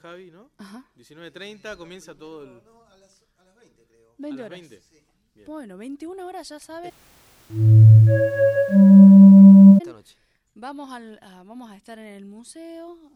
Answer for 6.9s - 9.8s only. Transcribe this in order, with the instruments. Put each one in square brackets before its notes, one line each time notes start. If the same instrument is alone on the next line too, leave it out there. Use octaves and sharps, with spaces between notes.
[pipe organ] A2
C#5
G3